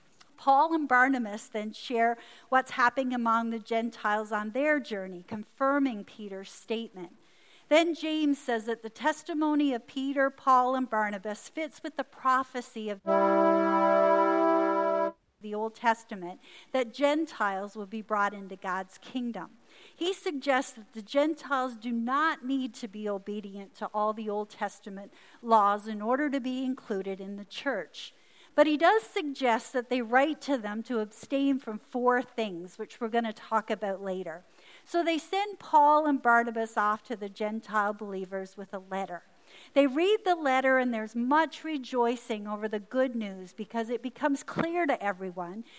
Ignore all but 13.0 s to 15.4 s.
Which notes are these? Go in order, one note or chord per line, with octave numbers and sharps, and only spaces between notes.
G3 E4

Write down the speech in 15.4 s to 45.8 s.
the Old Testament that Gentiles will be brought into God's kingdom. He suggests that the Gentiles do not need to be obedient to all the Old Testament laws in order to be included in the church. But he does suggest that they write to them to abstain from four things, which we're going to talk about later. So they send Paul and Barnabas off to the Gentile believers with a letter. They read the letter, and there's much rejoicing over the good news because it becomes clear to everyone